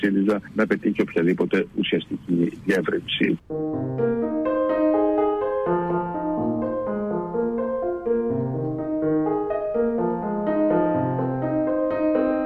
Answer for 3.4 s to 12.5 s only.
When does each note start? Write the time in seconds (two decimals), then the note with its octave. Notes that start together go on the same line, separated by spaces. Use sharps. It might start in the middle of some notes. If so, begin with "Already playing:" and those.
3.50 D#3
3.73 C3
3.98 A#3
4.22 D#4
4.45 C5
4.69 D#4
4.94 G#4
5.18 G#4
5.41 C5
5.66 F3
5.90 F3
6.14 D#4
6.37 A#2
6.62 C5
6.86 G#3
7.10 F3
7.34 A#3
7.58 C5
7.82 F4
8.06 A#3
8.30 C3
8.54 D#3
8.78 D#4
9.02 D#3
9.26 G#4
9.50 D#5
9.74 A#3
9.98 F3
10.22 G#3
10.47 D#4
10.70 F3
10.94 C3
11.19 C4
11.42 D#4
11.67 C5
11.91 D#4
12.15 C4